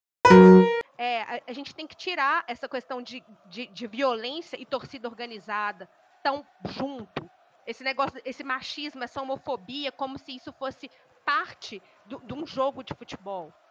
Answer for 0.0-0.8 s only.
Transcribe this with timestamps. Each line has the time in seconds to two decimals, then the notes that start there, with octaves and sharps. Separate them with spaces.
0.25 B4
0.30 F#3 A#4